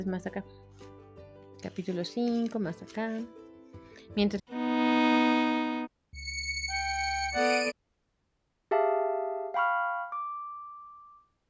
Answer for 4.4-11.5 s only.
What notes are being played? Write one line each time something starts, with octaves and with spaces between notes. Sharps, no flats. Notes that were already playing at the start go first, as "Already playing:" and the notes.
B3 D#4
C#2 C#7
G5
B3 A4 D5 F#5 D7 D#7
G4 G#4 E5 F5 A5
F5 G5 B5 C#6 F6
D6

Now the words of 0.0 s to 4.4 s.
Es más acá. Capítulo 5, más acá. Mientras